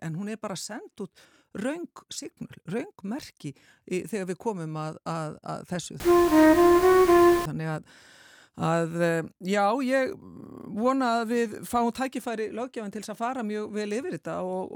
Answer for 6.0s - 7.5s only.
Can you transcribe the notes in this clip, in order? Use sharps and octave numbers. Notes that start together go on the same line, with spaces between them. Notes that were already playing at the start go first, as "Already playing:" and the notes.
F4
D#4
F4
F#4
F4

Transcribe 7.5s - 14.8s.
Þannig að að eh, já, ég vona að við fáum tækifæri löggjáðin til þess að fara mjög vel yfir þetta og,